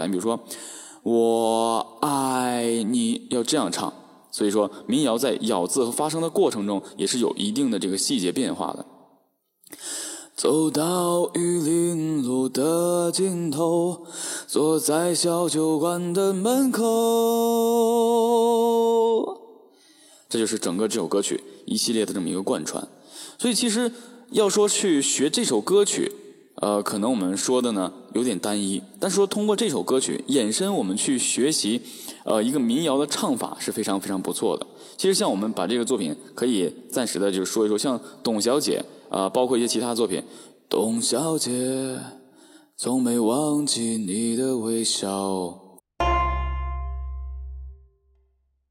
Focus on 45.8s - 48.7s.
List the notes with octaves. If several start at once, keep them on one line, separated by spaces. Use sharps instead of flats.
C2 F4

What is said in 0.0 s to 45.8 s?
你比如说“我爱你”，要这样唱。所以说民谣在咬字和发声的过程中，也是有一定的这个细节变化的。走到玉林路的尽头，坐在小酒馆的门口。这就是整个这首歌曲一系列的这么一个贯穿。所以其实要说去学这首歌曲，呃，可能我们说的呢有点单一。但是说通过这首歌曲延伸，我们去学习，呃，一个民谣的唱法是非常非常不错的。其实像我们把这个作品可以暂时的就说一说，像董小姐。啊，包括一些其他作品，董小姐从没忘记你的微笑，